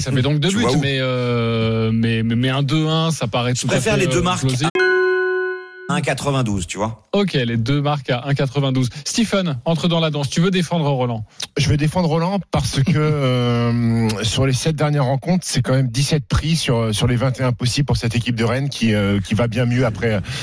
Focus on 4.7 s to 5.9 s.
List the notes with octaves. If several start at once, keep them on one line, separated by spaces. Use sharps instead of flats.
F#4 F#6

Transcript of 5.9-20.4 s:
à 1,92, tu vois. Ok, les deux marques à 1,92. Stephen, entre dans la danse. Tu veux défendre Roland? Je vais défendre Roland parce que euh, sur les sept dernières rencontres, c'est quand même 17 prix sur sur les 21 possibles pour cette équipe de Rennes qui euh, qui va bien mieux après